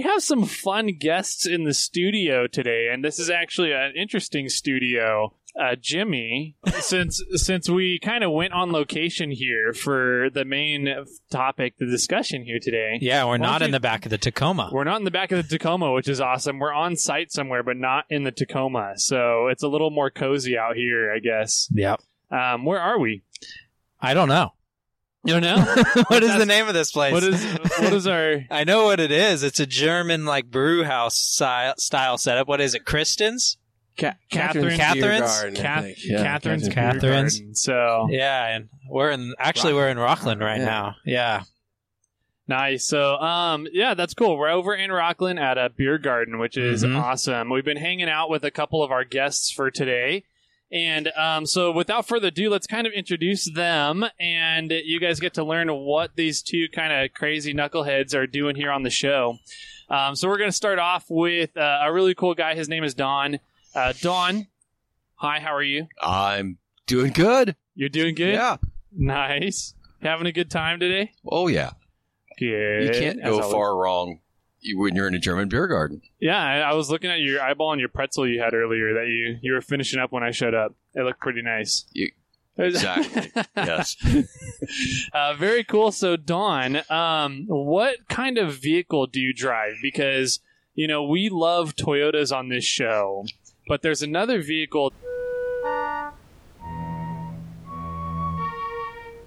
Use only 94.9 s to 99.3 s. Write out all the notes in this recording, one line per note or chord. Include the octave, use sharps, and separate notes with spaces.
B4
D4 A#5
A#1 E2 A#5
E2 C#6
A#4